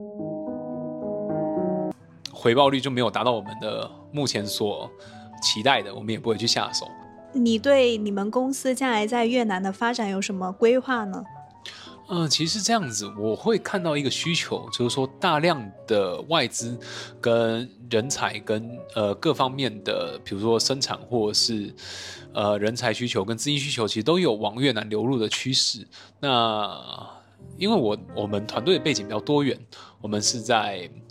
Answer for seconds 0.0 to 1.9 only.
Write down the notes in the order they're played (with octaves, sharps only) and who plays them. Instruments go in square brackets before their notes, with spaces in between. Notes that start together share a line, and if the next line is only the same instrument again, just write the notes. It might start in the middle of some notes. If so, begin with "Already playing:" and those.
Already playing: [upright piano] G#3
D#3
B3
D#3
G#3
D#3
F#3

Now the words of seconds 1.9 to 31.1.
回报率就没有达到我们的目前所期待的，我们也不会去下手。你对你们公司将来在越南的发展有什么规划呢？嗯、呃，其实这样子，我会看到一个需求，就是说大量的外资跟人才跟呃各方面的，比如说生产或者是呃人才需求跟资金需求，其实都有往越南流入的趋势。那因为我我们团队的背景比较多元，我们是在。